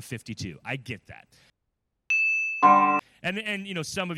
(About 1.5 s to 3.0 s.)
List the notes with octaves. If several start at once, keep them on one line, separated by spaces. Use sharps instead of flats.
E7
D3 G3 B5 C6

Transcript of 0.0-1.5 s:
52. I get that.